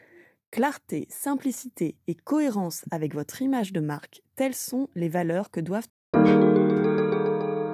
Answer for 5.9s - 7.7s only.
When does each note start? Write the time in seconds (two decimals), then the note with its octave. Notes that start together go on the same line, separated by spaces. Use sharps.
6.14 D#3 G3 A#3 A4
6.28 G#4
6.41 F#4
6.56 G4
6.70 G#4
6.84 A4
6.98 A4
7.12 G#4
7.26 A4
7.41 A4